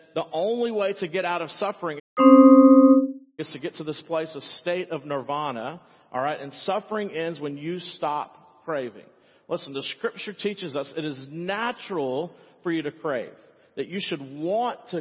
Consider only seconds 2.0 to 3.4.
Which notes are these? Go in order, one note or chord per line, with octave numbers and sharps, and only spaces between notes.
C4 C#4 C5 D#6